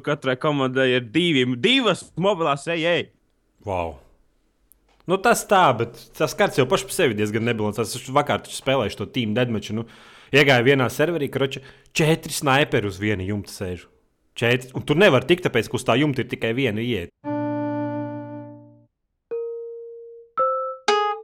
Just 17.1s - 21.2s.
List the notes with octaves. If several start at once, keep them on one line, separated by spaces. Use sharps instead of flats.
A#2 D4
A#4
C5 E6
G#4 A4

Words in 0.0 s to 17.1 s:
katrai komandai ir divi, divas mobilās ejai. Wow. Nu, tas tā, bet tas karts jau pašai par sevi diezgan nebalansēts. Es vakar spēlēju to team deadmatch. Nu, iegāju vienā serverī, ir četri sniperi uz vienu jumta sēžu. Četri. Un tur nevar tikt, tāpēc, ka uz tā jumta ir tikai viena ieeja,